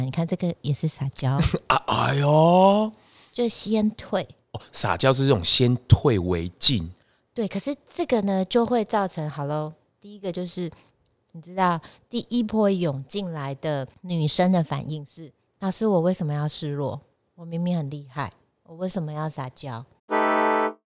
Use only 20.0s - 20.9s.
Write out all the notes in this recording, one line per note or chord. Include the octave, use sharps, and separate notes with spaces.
A3 D#4 G4 A4 B4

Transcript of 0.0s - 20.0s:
你看这个也是撒娇 啊，哎呦，就先退，撒娇是这种先退为进，对，可是这个呢就会造成，好喽，第一个就是你知道，第一波涌进来的女生的反应是，老师，我为什么要示弱？我明明很厉害，我为什么要撒娇？